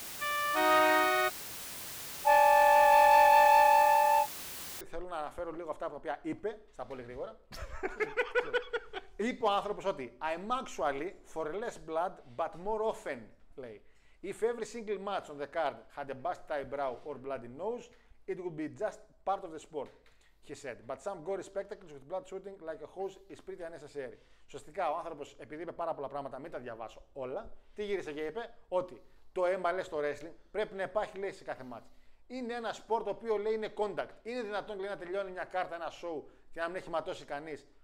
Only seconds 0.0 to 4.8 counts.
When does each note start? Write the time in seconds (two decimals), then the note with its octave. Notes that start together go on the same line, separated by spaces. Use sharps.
0.21 D5
0.55 D#4 F#4 D#5
2.25 D5 G#5 A5